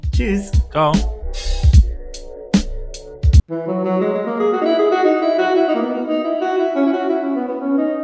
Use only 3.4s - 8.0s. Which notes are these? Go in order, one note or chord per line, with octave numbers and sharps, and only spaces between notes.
E3
F#3
F#3
G#3
G#3
A#3
G#4
F#4
D#4
E4
G#4
F#4
D#4
E4
F#4
E4
D#4
A#3
B3
D#4
E4
F#4
E4
C#4
E4
F#4
E4
C#4
B3
B3
C#4
D#4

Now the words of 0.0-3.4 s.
Tschüss. Ciao.